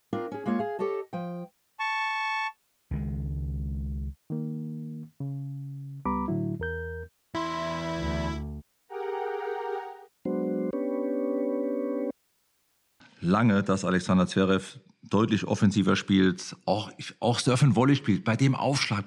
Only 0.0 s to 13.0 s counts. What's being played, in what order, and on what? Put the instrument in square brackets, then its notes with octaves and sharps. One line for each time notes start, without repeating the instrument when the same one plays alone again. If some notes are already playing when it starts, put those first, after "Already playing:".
[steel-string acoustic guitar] C4 D4 F4 A#4
C#4 G#4
G#3 A#3 F4 C#5
G#4 F5
G4 A4 C#5 D#5 A5
F3 G5
[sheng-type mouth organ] A5 C#6
[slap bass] C#2 D#3 F#3 G#3
[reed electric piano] D#3 A#3
C#3
C#2 G3 B3 A#5 B5 D6
A2 D3 F#3 E4
E2 A#4 G6
[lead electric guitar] E2 C6 [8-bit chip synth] E4
[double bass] D2
[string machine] G4 G#4 A#4 F#5 G5 A#5
[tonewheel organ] F#3 G#3 B3 D4 F#4 C5
B3 C#4 D4 G4 B4 C#5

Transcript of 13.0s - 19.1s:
lange, dass Alexander Zverev deutlich offensiver spielt, auch, auch Surfen Volley spielt, bei dem Aufschlag,